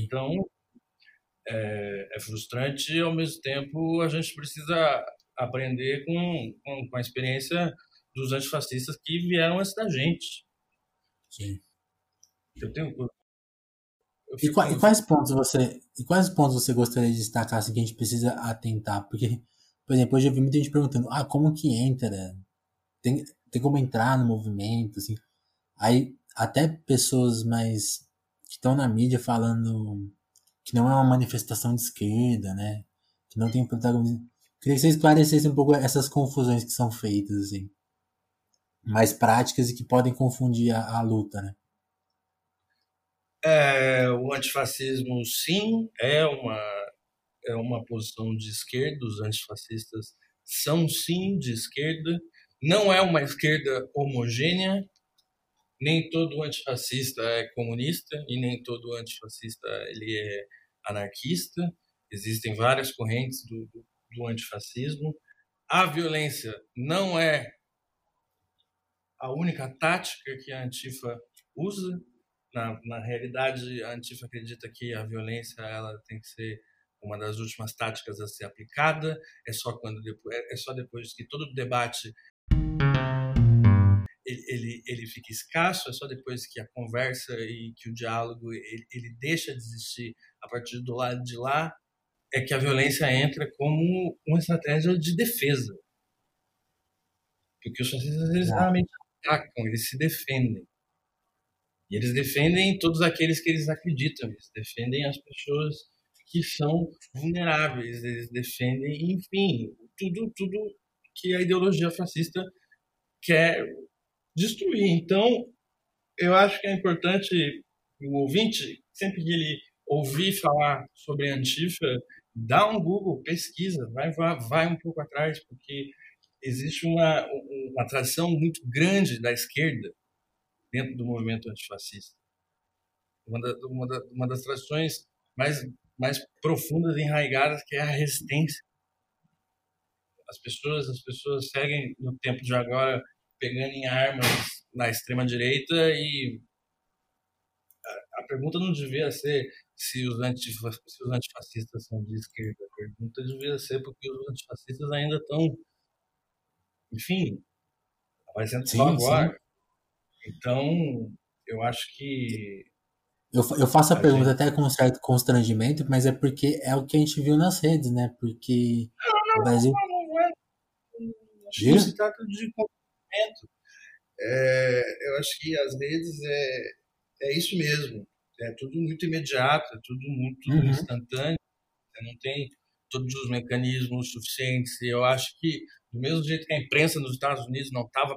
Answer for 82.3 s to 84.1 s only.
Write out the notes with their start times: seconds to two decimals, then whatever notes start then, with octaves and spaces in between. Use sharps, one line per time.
82.51 D#3
82.80 C#3
82.94 C3
83.36 A#2
83.64 G2